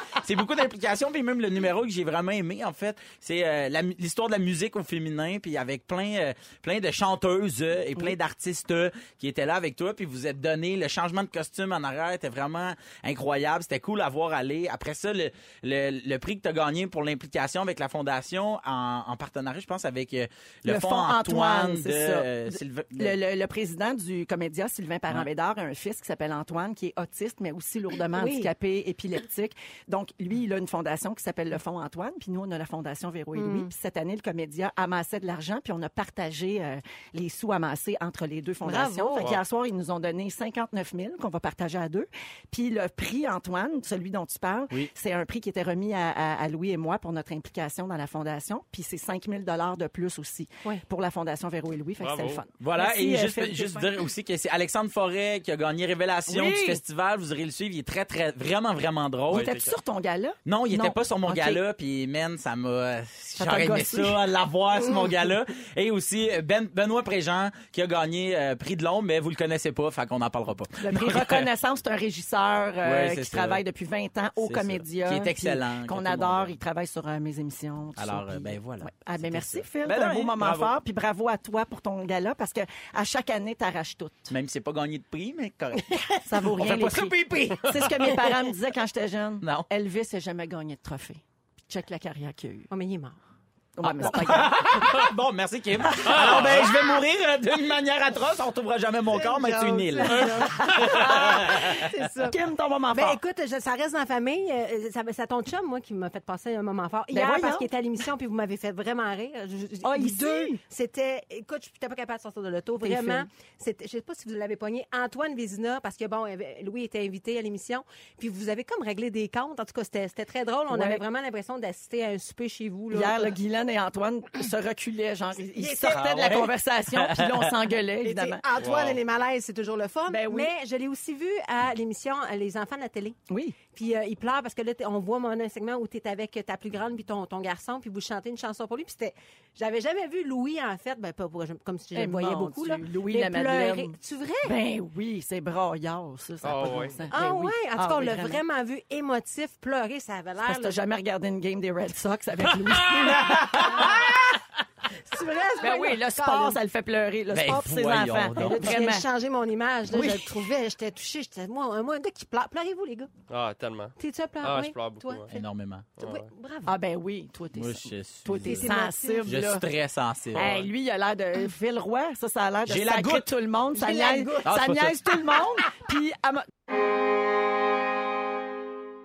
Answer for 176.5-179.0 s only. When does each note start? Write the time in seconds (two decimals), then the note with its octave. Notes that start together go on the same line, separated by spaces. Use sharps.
176.69 G#3 C4